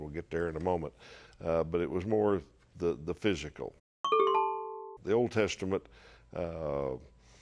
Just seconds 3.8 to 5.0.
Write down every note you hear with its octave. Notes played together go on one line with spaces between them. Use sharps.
C#6
A4
G4
C6
A5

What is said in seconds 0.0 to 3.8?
We'll get there in a moment. Uh, but it was more the, the physical.